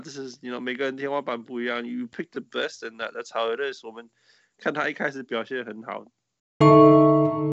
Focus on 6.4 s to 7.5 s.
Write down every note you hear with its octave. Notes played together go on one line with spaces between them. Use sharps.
D3 D#4 A4 E5 C#6